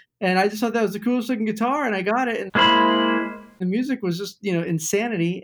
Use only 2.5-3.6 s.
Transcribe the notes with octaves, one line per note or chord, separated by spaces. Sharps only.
G#3 A#3 E4 C5 B5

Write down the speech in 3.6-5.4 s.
the music was just you know insanity.